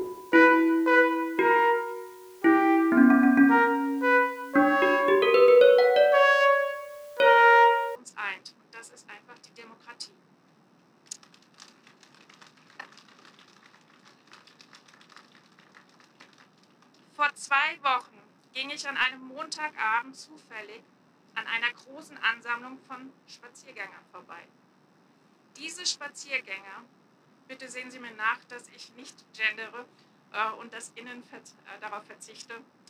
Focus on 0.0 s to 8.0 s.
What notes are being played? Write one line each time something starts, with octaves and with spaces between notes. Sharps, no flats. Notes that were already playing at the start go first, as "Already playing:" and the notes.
Already playing: F#4
E4 B4
B4
F#4 A#4
E4 G4
B3
C#4
C#4
C#4
C#4
A#4
B4
D4 C#5
F#4
G4
A#4
B4
B4
C#5
F#5
D5
C#5
A#4 C#5